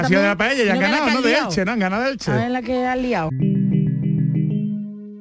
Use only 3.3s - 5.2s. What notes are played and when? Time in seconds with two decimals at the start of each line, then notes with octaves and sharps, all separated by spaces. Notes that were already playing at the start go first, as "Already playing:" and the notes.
Already playing: C3
3.40 D#3 G3
3.55 C3
3.72 D#3 G3
3.87 C3
4.03 D#3 G3
4.18 C3
4.35 D#3 G3
4.50 G#3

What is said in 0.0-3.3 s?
Ha sido también. de la paella, ya han ¿No es la ganado, que ¿no? De? Elche, ¿no? Han ganado de Elche. Ah, la que has liado.